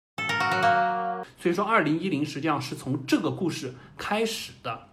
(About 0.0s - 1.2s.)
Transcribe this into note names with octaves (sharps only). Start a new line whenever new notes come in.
A4
A#4
F#4
F#3
A#3